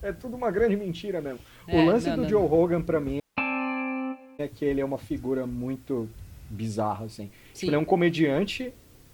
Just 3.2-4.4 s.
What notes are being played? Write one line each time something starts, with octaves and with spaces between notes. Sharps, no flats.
C4 D5 G#5 A5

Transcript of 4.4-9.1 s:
é que ele é uma figura muito bizarra, assim. Sim. Ele é um comediante